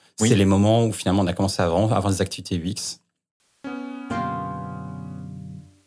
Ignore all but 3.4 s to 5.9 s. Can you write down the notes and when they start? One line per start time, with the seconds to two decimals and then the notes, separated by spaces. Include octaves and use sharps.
3.64 B3 C#4
4.10 F#2 B2 D3 A#3 D4 F4 G4 G5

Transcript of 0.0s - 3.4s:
c'est les moments où finalement on a commencé à avoir, des activités UX